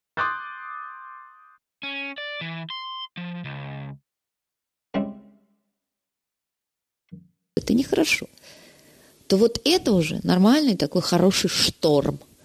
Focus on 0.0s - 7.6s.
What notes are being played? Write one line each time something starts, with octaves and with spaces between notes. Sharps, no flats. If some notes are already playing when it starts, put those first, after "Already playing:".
C6 D6 D#6 F#6 G6 A6
C#4
D5
E3
C6
F3
C#2
C#3 G3 G#3 C4 E4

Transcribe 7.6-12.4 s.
это нехорошо, то вот это уже нормальный такой хороший шторм,